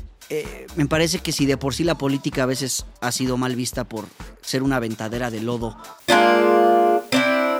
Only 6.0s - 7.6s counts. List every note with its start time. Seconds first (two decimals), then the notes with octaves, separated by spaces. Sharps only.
6.08 G#3 A#3 D4 F4
7.12 C4 D4 E4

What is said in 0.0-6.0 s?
Eh, me parece que si de por sí la política a veces ha sido mal vista por ser una ventadera de lodo